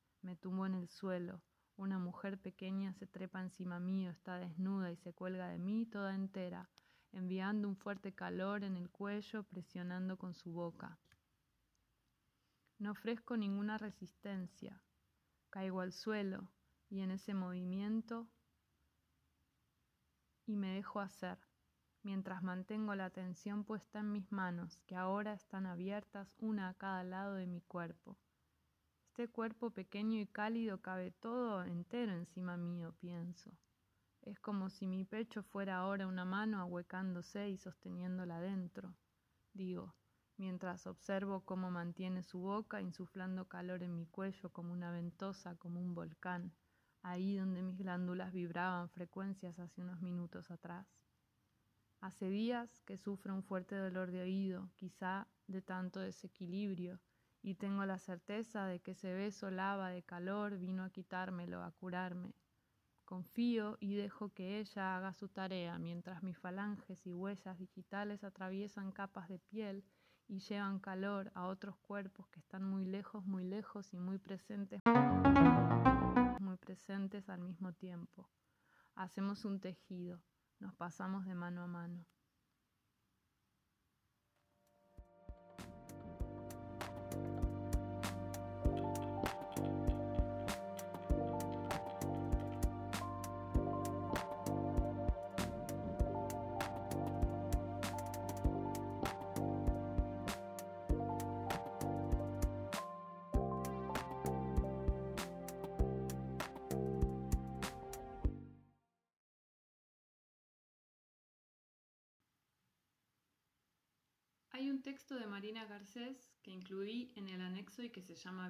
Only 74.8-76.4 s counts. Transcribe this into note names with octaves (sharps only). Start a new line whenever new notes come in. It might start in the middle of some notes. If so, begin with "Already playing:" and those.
A#3
C#3 B3
F#2
C#2 C#4
C#4
E3
B3
A#2
A#2
B1 C4
B1
B3